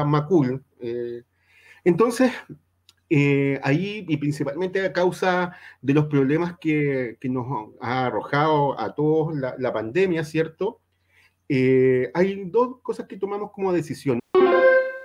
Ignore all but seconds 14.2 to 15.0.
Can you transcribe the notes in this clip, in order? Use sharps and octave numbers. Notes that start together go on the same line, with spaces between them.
F#4
C4
F4
C5